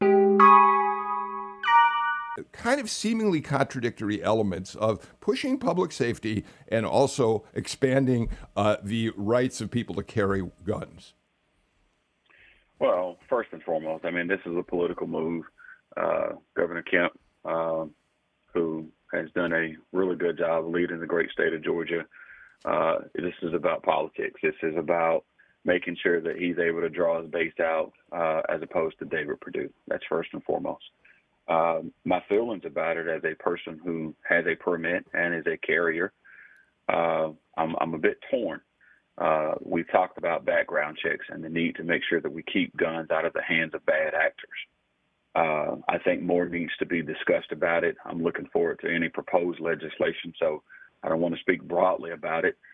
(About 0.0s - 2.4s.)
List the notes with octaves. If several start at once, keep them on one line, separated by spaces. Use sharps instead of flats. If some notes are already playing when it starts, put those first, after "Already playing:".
G#3 G4
G#5 B5 C#6 D#6
A#5 D6 F#6